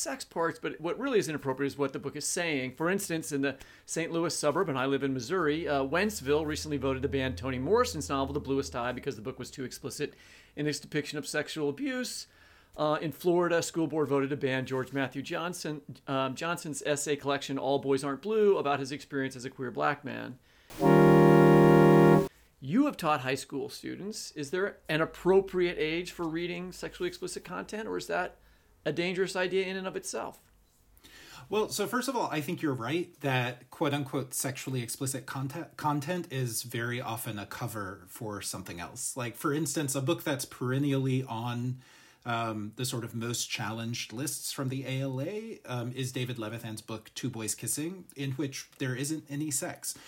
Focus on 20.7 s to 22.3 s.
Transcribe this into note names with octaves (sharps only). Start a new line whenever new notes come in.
D#3 G3 C#4 F4 A#4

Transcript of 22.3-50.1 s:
You have taught high school students. Is there an appropriate age for reading sexually explicit content, or is that a dangerous idea in and of itself? Well, so first of all, I think you're right that quote unquote sexually explicit content content is very often a cover for something else. Like for instance, a book that's perennially on um, the sort of most challenged lists from the ALA um, is David Levithan's book Two Boys Kissing, in which there isn't any sex.